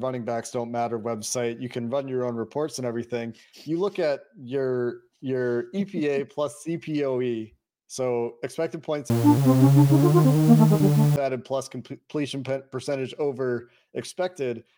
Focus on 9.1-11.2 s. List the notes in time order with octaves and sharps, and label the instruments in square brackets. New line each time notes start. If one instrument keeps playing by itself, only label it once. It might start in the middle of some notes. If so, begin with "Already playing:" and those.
Already playing: [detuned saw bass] A#2
[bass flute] D4
[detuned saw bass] C#3
[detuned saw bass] C3 [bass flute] C4
[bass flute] C#4
[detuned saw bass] C#3
[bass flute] D4
[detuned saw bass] C#3 [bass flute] D#4
[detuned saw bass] D3 [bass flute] F4
[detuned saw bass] D#3 [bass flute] F4
[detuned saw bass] D3 [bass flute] C4
[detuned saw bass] D#3
[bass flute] A#3
A3
G#3
[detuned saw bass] D3 [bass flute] G3
[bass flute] A3